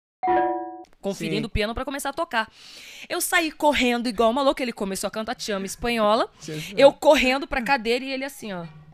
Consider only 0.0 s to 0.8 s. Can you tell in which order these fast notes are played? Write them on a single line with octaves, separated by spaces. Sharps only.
F#5 F4 E4 D5